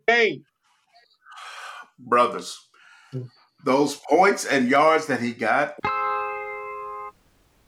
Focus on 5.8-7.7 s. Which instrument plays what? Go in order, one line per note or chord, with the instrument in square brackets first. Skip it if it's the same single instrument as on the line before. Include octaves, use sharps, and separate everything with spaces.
[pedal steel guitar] G#4 C5 E6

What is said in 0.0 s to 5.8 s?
game. Brothers, those points and yards that he got